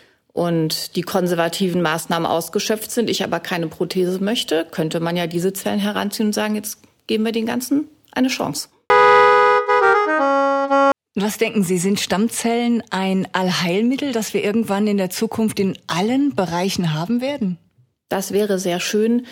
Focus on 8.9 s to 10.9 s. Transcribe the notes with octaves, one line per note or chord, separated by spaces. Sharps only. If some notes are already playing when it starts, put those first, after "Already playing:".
Already playing: G#4 B4
G#4 B4
G4 A#4
G#4
D#4
C#4
C#4